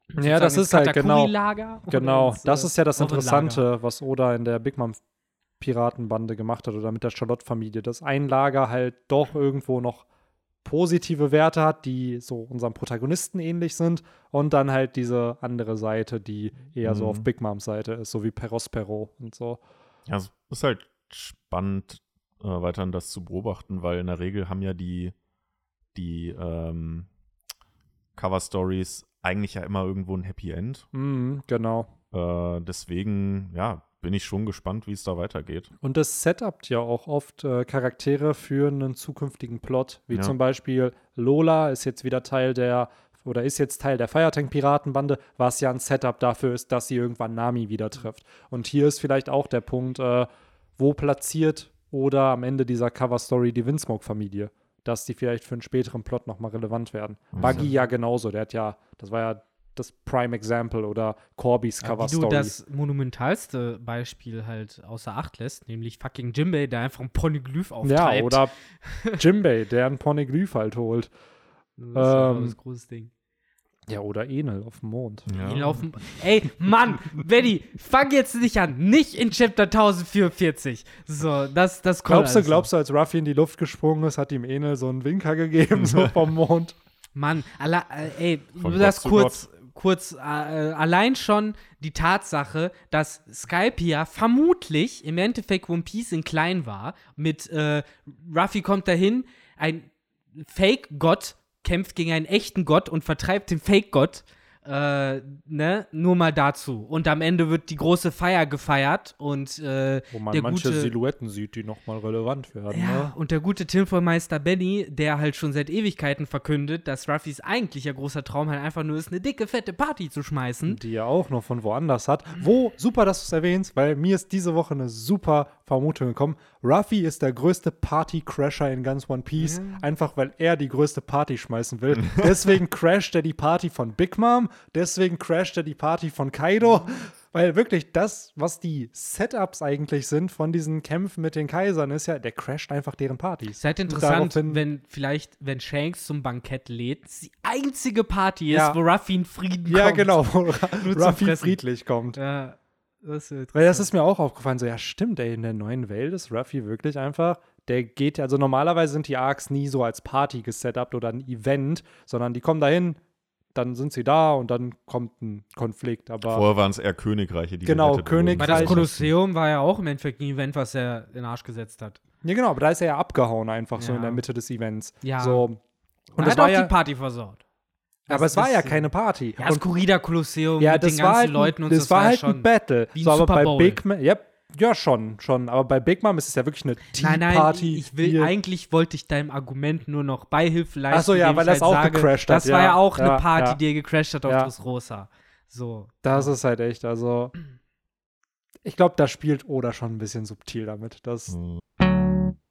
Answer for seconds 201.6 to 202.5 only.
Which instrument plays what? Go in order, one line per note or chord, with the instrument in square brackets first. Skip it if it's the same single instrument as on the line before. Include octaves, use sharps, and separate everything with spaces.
[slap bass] D2 F#3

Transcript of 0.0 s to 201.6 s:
Ja, das ist halt genau. Genau, ins, das äh, ist ja das. Interessante, was Oda in der Big Mom Piratenbande gemacht hat oder mit der Charlotte-Familie, dass ein Lager halt doch irgendwo noch positive Werte hat, die so unserem Protagonisten ähnlich sind und dann halt diese andere Seite, die eher so Mhm. auf Big Moms Seite ist, so wie Perospero und so. Ja, es ist halt spannend, äh, weiterhin das zu beobachten, weil in der Regel haben ja die, die ähm, Cover-Stories eigentlich ja immer irgendwo ein Happy End. Mhm, genau. Äh, deswegen, ja, bin ich schon gespannt, wie es da weitergeht. Und das setupt ja auch oft äh, Charaktere für einen zukünftigen Plot, wie Ja. zum Beispiel Lola ist jetzt wieder Teil der oder ist jetzt Teil der Firetank-Piratenbande, was ja ein Setup dafür ist, dass sie irgendwann Nami wieder trifft. Und hier ist vielleicht auch der Punkt, äh, wo platziert oder am Ende dieser Cover-Story die Windsmoke-Familie. dass die vielleicht für einen späteren Plot nochmal relevant werden. Mhm. Buggy ja genauso, der hat ja, das war ja das Prime Example oder Corbys Ja, Cover wie du Story. das monumentalste Beispiel halt außer Acht lässt, nämlich fucking Jimbei, der einfach ein Poneglyph auftreibt. ja, oder Jimbei, der einen Poneglyph halt holt. Das ist ja ähm, das große Ding. Ja, oder Enel auf dem Mond. Ja. Die laufen. Ey, Mann, Benny, fang jetzt nicht an. Nicht in Chapter 1044. So, das, das kommt. Glaubst du, noch. glaubst du, als Ruffy in die Luft gesprungen ist, hat ihm Enel so einen Winker gegeben, so vom Mond? Mann, alle, äh, ey, Von das Gott kurz, kurz, äh, allein schon die Tatsache, dass Skype ja vermutlich im Endeffekt One Piece in klein war, mit äh, Ruffy kommt dahin, ein Fake-Gott kämpft gegen einen echten Gott und vertreibt den Fake-Gott. Äh, ne, nur mal dazu. Und am Ende wird die große Feier gefeiert und äh, Wo man der manche gute, Silhouetten sieht, die nochmal relevant werden. ja, Ne? und der gute Tinfoilmeister Benny, der halt schon seit Ewigkeiten verkündet, dass Ruffys eigentlicher großer Traum halt einfach nur ist, eine dicke, fette Party zu schmeißen. Die er auch noch von woanders hat. Wo, super, dass du es erwähnst, weil mir ist diese Woche eine super Vermutung gekommen. Ruffy ist der größte Party-Crasher in ganz One Piece, einfach weil er die größte Party schmeißen will. deswegen crasht er die Party von Big Mom, deswegen crasht er die Party von Kaido. Weil wirklich das, was die Setups eigentlich sind von diesen Kämpfen mit den Kaisern, ist ja, der crasht einfach deren Partys. Ist halt interessant, wenn vielleicht, wenn Shanks zum Bankett lädt, die einzige Party ist, Ja. wo Ruffy in Frieden Ja, kommt. genau, wo Ruffy friedlich kommt. Ja, das ist Weil das ist mir auch aufgefallen, so, ja, stimmt, ey, in der neuen Welt ist Ruffy wirklich einfach, der geht, also normalerweise sind die Arcs nie so als Party gesetupt oder ein Event, sondern die kommen dahin, dann sind sie da und dann kommt ein Konflikt, aber Vorher waren es eher Königreiche, die Genau, gerettet wurden. Königreich- Weil das. Kolosseum war ja auch im Endeffekt ein Event, was er in den Arsch gesetzt hat. ja genau, aber da ist er ja abgehauen einfach so Ja. in der Mitte des Events. Ja. So. Und er das hat war auch ja, die Party versaut. Aber Das es war ja keine Party. Ja, das Corrida-Kolosseum ja, mit das den war ganzen halt, ein- Leuten und das das war halt schon ein Battle. wie ein so, aber Super bei. Big Mom, ja, ja, schon, schon. Aber bei Big Mom ist es ja wirklich eine Nein, nein, Tea-Party. ich will, hier. eigentlich wollte ich deinem Argument nur noch Beihilfe leisten. Ach so, ja, weil ich das halt auch sage, gecrashed hat, Das war ja, ja auch ja, eine Party, ja. die gecrashed hat auf Ja. Dressrosa. So. Das ist halt echt, also. Ich glaube, da spielt Oda schon ein bisschen subtil damit, dass, Hm.